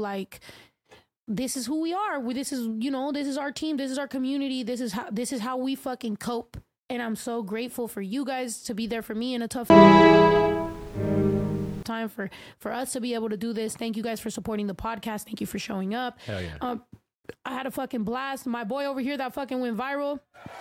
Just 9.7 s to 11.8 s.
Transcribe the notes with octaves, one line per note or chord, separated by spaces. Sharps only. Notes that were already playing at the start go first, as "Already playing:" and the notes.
Already playing: G#2 E3 G3 E4 G#4
G#2 D#3 G3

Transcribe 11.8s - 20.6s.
time for for us to be able to do this. Thank you guys for supporting the podcast. Thank you for showing up. Hell yeah. Um I had a fucking blast. My boy over here that fucking went viral.